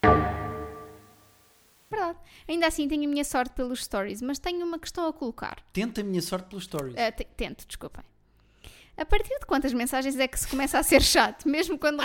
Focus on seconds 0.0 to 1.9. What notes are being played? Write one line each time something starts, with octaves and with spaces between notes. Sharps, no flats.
D#2 G#2 A4 D6